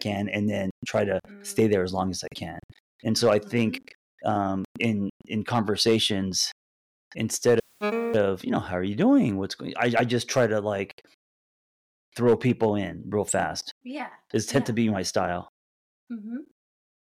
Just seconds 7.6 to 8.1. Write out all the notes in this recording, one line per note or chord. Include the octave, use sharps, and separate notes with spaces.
G#3
A#3